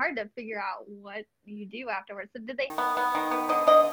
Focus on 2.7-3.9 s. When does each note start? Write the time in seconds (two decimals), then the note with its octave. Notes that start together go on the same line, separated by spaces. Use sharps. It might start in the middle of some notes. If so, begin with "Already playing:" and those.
Already playing: D#3
2.78 B3
2.97 B3
3.15 D#3
3.31 B3
3.49 D3 D#5
3.67 D3 D#5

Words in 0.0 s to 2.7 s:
hard to figure out what you do afterwards. So did they